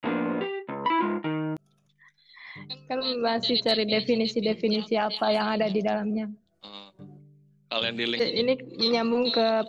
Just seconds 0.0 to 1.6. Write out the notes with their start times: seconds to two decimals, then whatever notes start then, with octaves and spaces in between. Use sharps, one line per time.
0.04 A2 F3 A#3 B3 D4
0.41 G4
0.69 C#2
0.86 E4 B5
1.00 G#2 G#3 F4
1.24 D#3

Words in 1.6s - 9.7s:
Kan masih cari definisi-definisi apa yang ada di dalamnya. Kalian di link ini nyambung ke